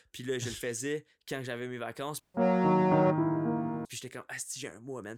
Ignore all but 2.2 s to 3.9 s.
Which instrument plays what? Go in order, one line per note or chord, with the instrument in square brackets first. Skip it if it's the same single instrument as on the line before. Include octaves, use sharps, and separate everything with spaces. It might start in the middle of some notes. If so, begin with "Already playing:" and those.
[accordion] F#3 [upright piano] A#3
[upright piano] D#3
D#3
E4
A#3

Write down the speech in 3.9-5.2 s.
Puis j'étais comme, ah, si j'ai un mois, man.